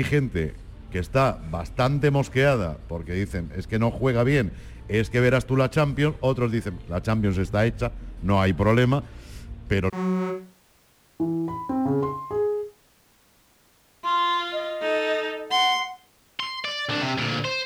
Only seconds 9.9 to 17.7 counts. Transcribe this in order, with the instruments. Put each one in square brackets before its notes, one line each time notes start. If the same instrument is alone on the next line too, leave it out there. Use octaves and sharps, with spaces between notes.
[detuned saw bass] F#3
[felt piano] E3
B5
C4
C#3
C6
G#4
[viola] F4 [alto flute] C6
[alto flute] D#5
[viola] D#4 A4
[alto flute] F#5 [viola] C6
[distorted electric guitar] C6
D5
C2 D4
C3
D2 A#2
C5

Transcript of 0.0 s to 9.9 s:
gente que está bastante mosqueada porque dicen es que no juega bien, es que verás tú la Champions, otros dicen la Champions está hecha, no hay problema, pero